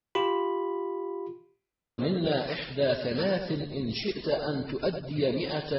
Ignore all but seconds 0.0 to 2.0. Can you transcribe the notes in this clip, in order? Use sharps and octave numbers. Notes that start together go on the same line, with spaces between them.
F4 G4 B5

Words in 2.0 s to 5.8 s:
منا إحدى ثلاث إن شئت أن تؤدي مئة